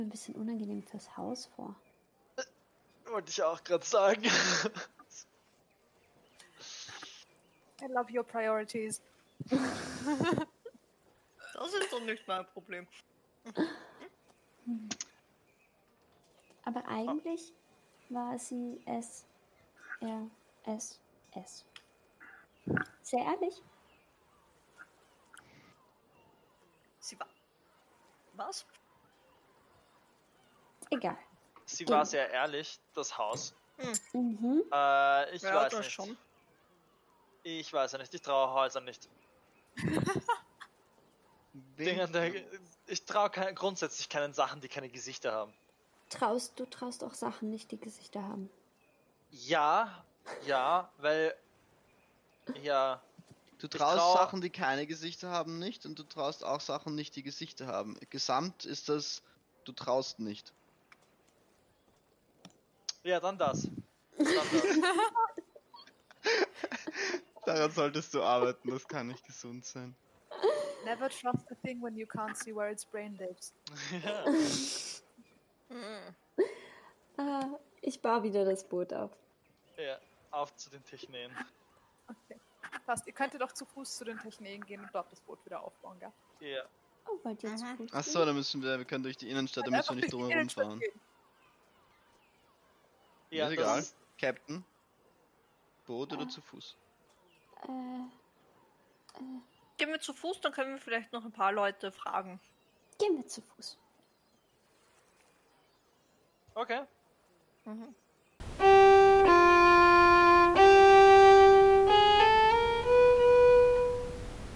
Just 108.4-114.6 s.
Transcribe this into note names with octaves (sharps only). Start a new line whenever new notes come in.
G4
F4
G4
G#4
A4
A#4
B4
B4